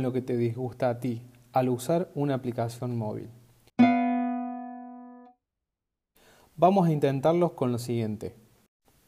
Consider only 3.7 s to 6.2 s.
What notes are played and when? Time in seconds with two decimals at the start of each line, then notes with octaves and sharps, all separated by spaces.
3.79 B3 F5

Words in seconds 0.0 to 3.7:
en lo que te disgusta a ti al usar una aplicación móvil.